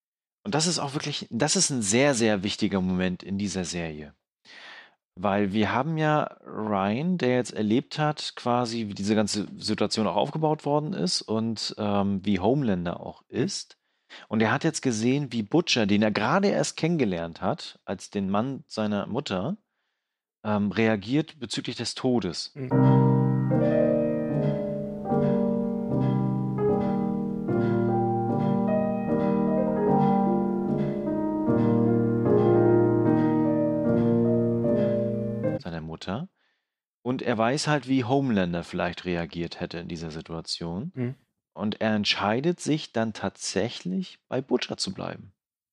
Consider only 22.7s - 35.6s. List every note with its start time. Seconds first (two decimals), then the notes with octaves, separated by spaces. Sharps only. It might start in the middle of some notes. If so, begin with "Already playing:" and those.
22.71 C3 D#3 G3 A#4
23.50 D#3 C5
23.55 A#3
23.61 D5
23.71 D#5
23.80 C5
24.29 D3 G#3
25.05 G4
25.09 D3 G3 A#3 G#4
25.88 C3 D#3 G3
26.58 G#4
26.69 D#3 G3 A#3 G4
27.48 A#2 G3 A#3 F4
27.88 G4
28.28 D3 G3 A#3
28.68 D#5
29.07 D#3 G3 A#3
29.47 D#5
29.57 C5
29.67 A#4
29.76 G#4
29.86 D3 G3 A#3 G4
30.26 F4
30.66 D3 G#3
31.06 D#4
31.46 A#2 G3 A#3
31.86 F4
32.25 A#2 F3 G#3 G#4
32.35 G4
32.45 F4
32.55 D#4
32.65 F4
32.85 F4
33.05 D#3 A#3 D#4
33.45 D5
33.84 A#2 F3 A#3
34.25 D#5
34.64 A#2 G#3 D5
35.43 D#3 C5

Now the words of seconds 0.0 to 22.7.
Und das ist auch wirklich, das ist ein sehr, sehr wichtiger Moment in dieser Serie. Weil wir haben ja Ryan, der jetzt erlebt hat, quasi, wie diese ganze Situation auch aufgebaut worden ist und ähm, wie Homelander auch ist. Und er hat jetzt gesehen, wie Butcher, den er gerade erst kennengelernt hat, als den Mann seiner Mutter, ähm, reagiert bezüglich des Todes mhm.